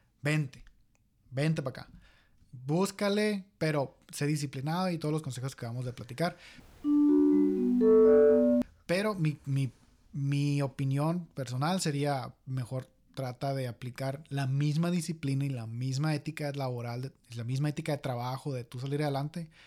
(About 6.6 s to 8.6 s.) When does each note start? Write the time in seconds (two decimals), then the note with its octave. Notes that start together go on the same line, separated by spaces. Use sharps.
6.84 D4
7.09 F#4
7.32 G3
7.57 B3
7.81 A4
8.05 D5
8.29 B3